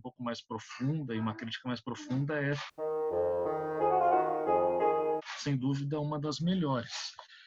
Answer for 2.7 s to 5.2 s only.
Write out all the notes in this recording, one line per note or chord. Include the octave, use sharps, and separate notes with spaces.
D#3
F2
D#3
F2 G#4
F#4
F4
D#3 F#4
F2 G#4
D#3 G#4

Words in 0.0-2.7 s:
pouco mais profunda e uma crítica mais profunda é